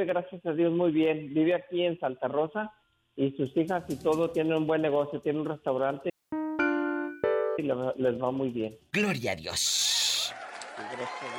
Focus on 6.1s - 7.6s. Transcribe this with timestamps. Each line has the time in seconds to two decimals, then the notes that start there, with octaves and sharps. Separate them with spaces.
6.32 D#4
6.59 D4 F4 F6 F#6 D7
7.24 G4 A4 B4 D5